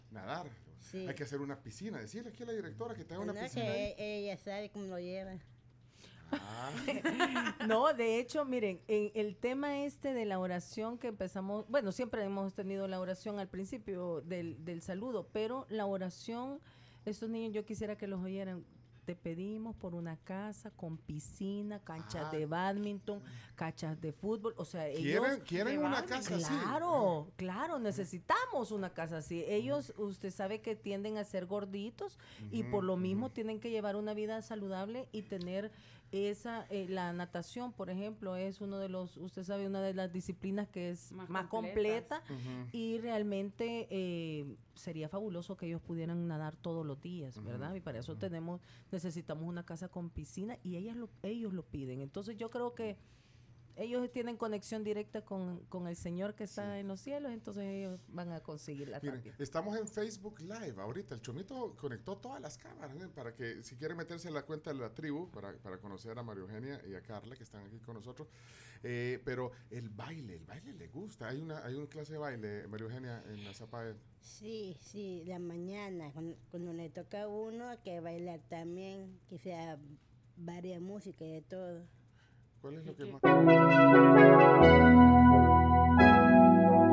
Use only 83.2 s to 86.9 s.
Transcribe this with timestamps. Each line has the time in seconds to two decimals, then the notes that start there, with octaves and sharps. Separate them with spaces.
83.23 C#3 E3 C#4 E4 F#4 B4
83.47 B4 E5
83.69 B4 E5
83.92 C#3 E3 C#4 E4 F#4 B4
84.15 G#4 C#5
84.37 B4 E5
84.60 E2 B2 B3 F#5 B5
85.29 E2 B2 B3
85.97 G#2 F#3 B3 E4 E5 G#5
86.66 F#3 B3 E4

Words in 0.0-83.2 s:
Nadar. Sí. Hay que hacer una piscina. Decirle aquí a la directora que te haga una No, piscina. ahí. que ella sabe cómo lo lleva. No, de hecho, miren, en el tema este de la oración que empezamos, bueno, siempre hemos tenido la oración al principio del, del saludo, pero la oración, estos niños yo quisiera que los oyeran. Te pedimos por una casa con piscina, canchas Ah. de badminton, canchas de fútbol, o sea, ¿Quieren- ellos quieren una badminton. casa así? Claro, claro, necesitamos una casa así. Ellos, usted sabe que tienden a ser gorditos y por lo mismo tienen que llevar una vida saludable y tener esa eh, la natación, por ejemplo, es uno de los, usted sabe, una de las disciplinas que es más, Más completa y realmente eh, sería fabuloso que ellos pudieran nadar todos los días, ¿verdad? Y para eso tenemos necesitamos una casa con piscina y ellas lo, ellos lo piden. Entonces yo creo que ellos tienen conexión directa con, con el Señor que está en los cielos, entonces ellos van a conseguirla Miren, también. estamos en Facebook Live ahorita. El Chomito conectó todas las cámaras ¿eh? para que si quiere meterse en la cuenta de la tribu para, para conocer a María Eugenia y a Carla que están aquí con nosotros. Eh, pero el baile, el baile le gusta. Hay una hay una clase de baile, María Eugenia, en la Zapaed. Sí, sí, la mañana, cuando, cuando le toca a uno que bailar también, que sea varias músicas y de todo. ¿Cuál es lo que ¿Qué, más?